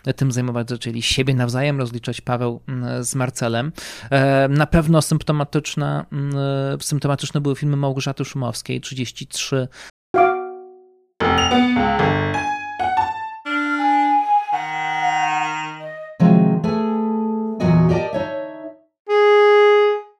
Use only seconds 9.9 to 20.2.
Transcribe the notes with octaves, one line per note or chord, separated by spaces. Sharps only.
F#4 F5 D6
F1
F7
B3
C#2
G1
G#5
F#5
A5
D4 F6
G#5
D#3 F#5
D#5
C3 D#3 F3 F#3 G#3
A3 G#4 B4 G#5
E2 A#2 F#3 F#4 D#5 G#5
G4 A#4 D5 D#5 A5
D#4 C#5 E5
G#4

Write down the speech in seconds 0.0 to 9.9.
tym zajmować, zaczęli siebie nawzajem rozliczać Paweł mm, z Marcelem. E, na pewno symptomatyczne, mm, symptomatyczne były filmy Małgorzaty Szumowskiej, 33